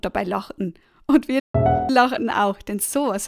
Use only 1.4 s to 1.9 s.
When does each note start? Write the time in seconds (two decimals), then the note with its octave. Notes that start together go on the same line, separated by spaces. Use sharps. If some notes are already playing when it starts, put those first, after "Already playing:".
1.54 E1 E5
1.66 F#5